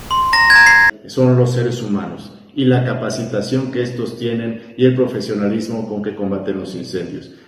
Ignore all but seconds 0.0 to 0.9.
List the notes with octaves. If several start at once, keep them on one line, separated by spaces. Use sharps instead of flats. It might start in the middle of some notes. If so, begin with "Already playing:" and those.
C6
A#5 A#6
G#6
A#5
C7